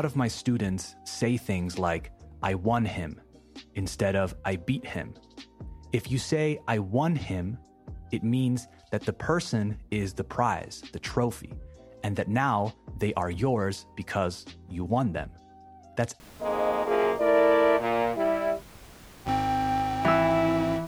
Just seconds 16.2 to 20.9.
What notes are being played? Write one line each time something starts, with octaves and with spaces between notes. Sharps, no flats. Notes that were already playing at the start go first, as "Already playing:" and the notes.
F2 G#2 G#3 A#3 D#5
F#2 A#2 F3 A#3 G#4
A3 E4 A#4 D5
A#2
G3 E4
G#1 G#2 C4 G5
E3 E4 E6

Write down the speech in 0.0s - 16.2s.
of my students say things like, I won him, instead of I beat him. If you say I won him, it means that the person is the prize, the trophy, and that now they are yours because you won them. That's